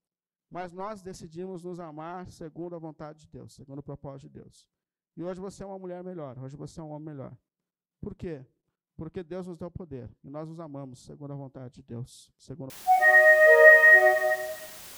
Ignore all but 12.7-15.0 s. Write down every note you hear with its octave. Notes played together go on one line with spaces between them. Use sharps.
F#5
F#4 D#5
A#4 C#5
F#4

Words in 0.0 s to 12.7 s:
Mas nós decidimos nos amar segundo a vontade de Deus, segundo o propósito de Deus. E hoje você é uma mulher melhor, hoje você é um homem melhor. Por quê? Porque Deus nos deu poder e nós nos amamos segundo a vontade de Deus, segundo